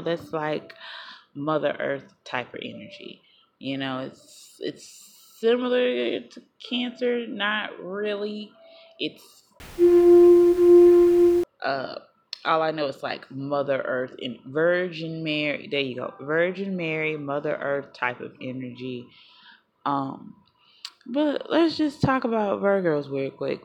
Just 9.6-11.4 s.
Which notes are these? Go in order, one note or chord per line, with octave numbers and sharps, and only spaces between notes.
F4
F4